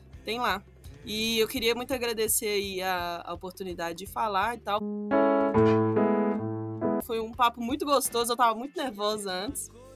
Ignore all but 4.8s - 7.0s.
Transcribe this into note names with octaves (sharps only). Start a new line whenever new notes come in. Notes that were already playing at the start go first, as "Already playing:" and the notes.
Already playing: G#3
C#4 E4 A4 C#5
A2 A3
G#3 B3 E4
A2
G#3 B3 E4